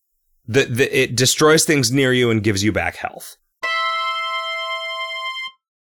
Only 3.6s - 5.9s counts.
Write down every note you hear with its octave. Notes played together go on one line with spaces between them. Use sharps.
E5 C6